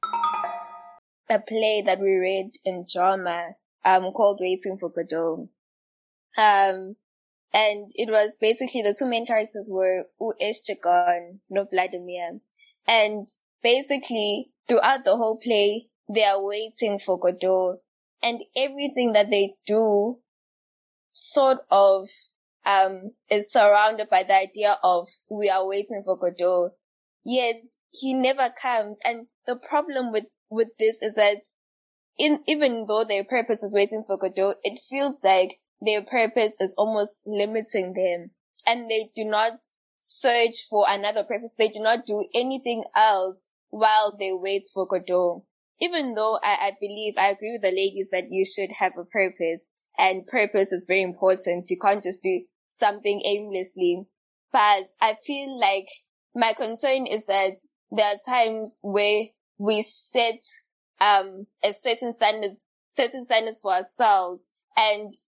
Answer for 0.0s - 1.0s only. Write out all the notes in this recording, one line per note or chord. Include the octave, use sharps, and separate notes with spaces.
E6
A#5
D#6
A5
F5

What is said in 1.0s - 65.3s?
a play that we read in drama, um, called Waiting for Godot. Um, and it was basically the two main characters were Estragon, no Vladimir. And basically throughout the whole play, they are waiting for Godot and everything that they do sort of um, is surrounded by the idea of we are waiting for Godot. Yet he never comes. And the problem with, with this is that in, even though their purpose is waiting for Godot, it feels like their purpose is almost limiting them and they do not search for another purpose. They do not do anything else while they wait for Godot. Even though I, I believe, I agree with the ladies that you should have a purpose and purpose is very important. You can't just do something aimlessly. But I feel like my concern is that there are times where we set um a certain standard certain standards for ourselves and